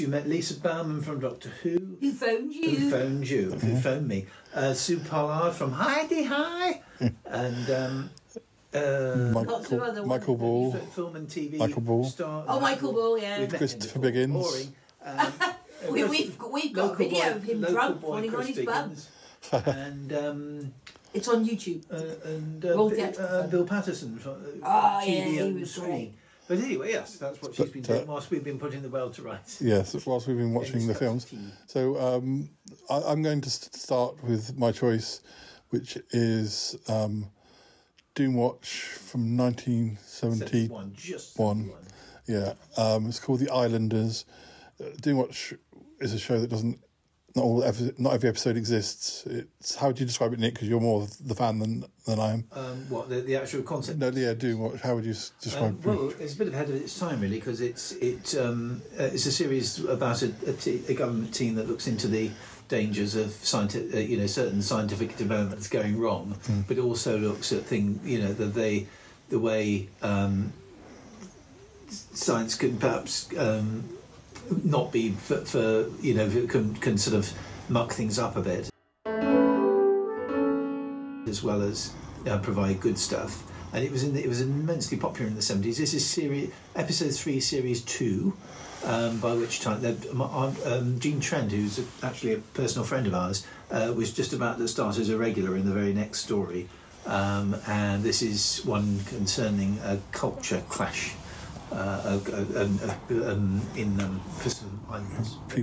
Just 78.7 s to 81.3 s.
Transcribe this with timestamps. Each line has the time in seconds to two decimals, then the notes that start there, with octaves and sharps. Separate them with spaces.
79.05 A3 A4
79.21 C#4
79.30 B3 B4
79.55 G4
80.04 A4
80.16 B3
80.29 C#4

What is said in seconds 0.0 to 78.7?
You met Lisa Bowerman from Doctor Who. Who phoned you? Who phoned you? Who phoned me? Uh, Sue Pollard from Hi-de-Hi, and um, uh, Lots of other Michael Ball, film and TV Michael Ball, star. Oh, Michael Ball, yeah. We've Christopher. Biggins. Um, We, we've, got- we've got a video boy- of him drunk boy falling on his bum. And um, It's on YouTube. uh, and uh, the Bill, actual uh. Bill Paterson from uh, Oh, TV yeah, he and was screen. great. But anyway, yes, that's what she's been uh, doing whilst we've been putting the world to rights. Yes, whilst we've been watching the films. So um, I, I'm going to st- start with my choice, which is um, Doomwatch from 1971. just Yeah, um, it's called The Islanders. Uh, Doomwatch is a show that doesn't. Not all ev- not every episode exists. It's how would you describe it, Nick? Because you're more the fan than than I am. Um, what the, the actual concept? No, yeah, Doomwatch. How would you describe Um, it? well, it's a bit ahead of its time, really, because it's it um, uh, it's a series about a, a, te- a government team that looks into the dangers of scientific, uh, you know, certain scientific developments going wrong, but also looks at thing, you know, that they the way um, science can perhaps um, not be for, for you know can can sort of muck things up a bit